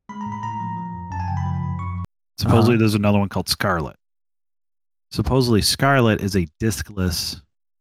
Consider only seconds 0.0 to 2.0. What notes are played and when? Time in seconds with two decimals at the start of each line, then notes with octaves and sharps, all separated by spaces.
0.09 G#3 B5
0.21 A#5
0.26 A2
0.32 B5
0.43 A2 A#5
0.60 F3
0.77 F3
0.94 F#2
1.11 F#2 A5
1.20 G#5
1.28 C#3 G5
1.37 B5
1.46 F3
1.62 F#2
1.79 F#2 C#6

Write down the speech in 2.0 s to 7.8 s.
Supposedly, Uh-huh. there's another one called Scarlett. Supposedly, Scarlett is a diskless